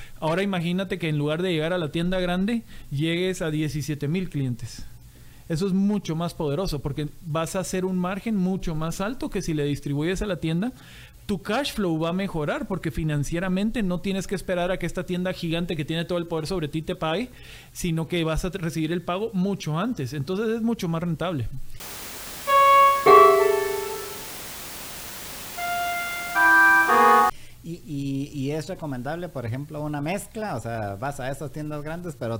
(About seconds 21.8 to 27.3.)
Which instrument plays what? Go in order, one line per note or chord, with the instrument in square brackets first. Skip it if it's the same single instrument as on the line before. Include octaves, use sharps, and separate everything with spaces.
[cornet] C#5
[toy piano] G4 G#4 F#5 [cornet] E5
[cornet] A4
[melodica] F5
E4 G5 D6
A#3 B3 F#4 G#4